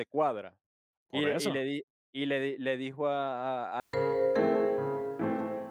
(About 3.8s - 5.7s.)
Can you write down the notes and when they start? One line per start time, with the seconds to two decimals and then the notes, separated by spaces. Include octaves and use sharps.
3.93 C#3 A#4 C5
4.35 E3 A3 C4 G#4 A#4
4.78 C#3
5.19 E3 A3 C4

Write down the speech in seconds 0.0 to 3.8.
cuadra. y, le, di, y le, le dijo a,